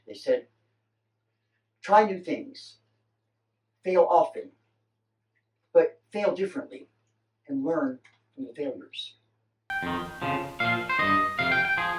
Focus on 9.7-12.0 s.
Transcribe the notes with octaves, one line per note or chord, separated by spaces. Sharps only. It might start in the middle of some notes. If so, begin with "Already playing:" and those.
Already playing: G5
F2 D#3
F2 C#3 F3
A#2 F3 F5
C5
G2 D#3 D#5
F2 C3 F5
G5
G5
F3 G#4